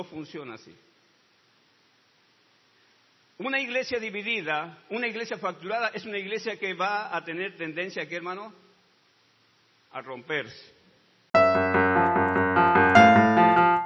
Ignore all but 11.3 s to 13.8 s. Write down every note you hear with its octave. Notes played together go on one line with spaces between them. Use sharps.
F#2 E5
F#2
F#2
F3
F#2
F#2
F3
F#2
A2 F5
A2
F3
F3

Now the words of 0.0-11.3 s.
funciona así. Una iglesia dividida, una iglesia fracturada, es una iglesia que va a tener tendencia, ¿qué hermano? A romperse.